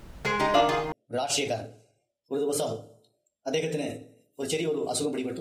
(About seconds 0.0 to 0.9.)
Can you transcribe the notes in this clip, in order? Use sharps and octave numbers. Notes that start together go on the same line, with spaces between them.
G#3 G#4 C5
D#4 G4
D#3 D4 F4
F4 G#4